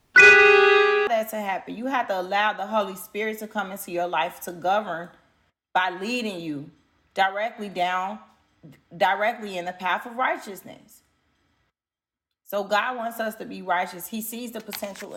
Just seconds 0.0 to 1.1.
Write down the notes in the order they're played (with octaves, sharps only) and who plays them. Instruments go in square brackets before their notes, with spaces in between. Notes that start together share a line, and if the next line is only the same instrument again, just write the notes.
[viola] G4 G#4 [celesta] F#6 B6 D#7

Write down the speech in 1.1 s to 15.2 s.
that to happen. You have to allow the Holy Spirit to come into your life to govern by leading you directly down, directly in the path of righteousness. So God wants us to be righteous. He sees the potential